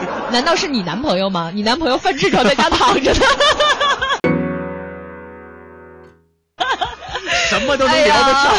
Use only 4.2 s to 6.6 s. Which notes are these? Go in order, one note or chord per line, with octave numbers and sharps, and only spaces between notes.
E2 F#3 C#4 B4 C#7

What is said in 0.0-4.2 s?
难道是你男朋友吗？你男朋友犯痔疮在家躺着呢。